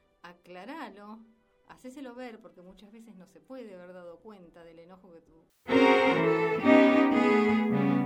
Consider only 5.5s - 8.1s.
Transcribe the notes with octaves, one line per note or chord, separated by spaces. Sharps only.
C4 C#4 F#4 G#4 A#4 C5
E3 A4
B3 C#4 D#4 G4
A3 B3 G#4
C#3 G3 B3 C#4